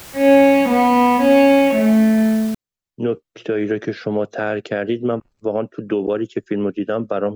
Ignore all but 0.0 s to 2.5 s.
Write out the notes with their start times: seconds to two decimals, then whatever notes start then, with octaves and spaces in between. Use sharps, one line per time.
0.17 C#4
0.69 B3
1.22 C#4
1.74 A3